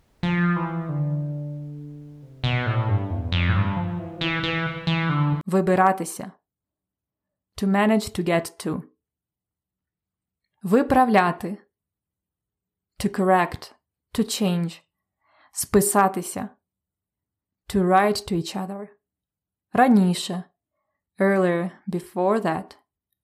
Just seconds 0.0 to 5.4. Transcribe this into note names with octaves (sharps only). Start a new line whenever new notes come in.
F3
E3
D3
C3
B2
A2
G2
E2
F2
A2
G2
F3
E3
F3
E3
E3
E3
D3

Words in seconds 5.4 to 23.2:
Вибиратися. To manage to get to. Виправляти. To correct. To change. Списатися. To write to each other. Раніше. Earlier, before that.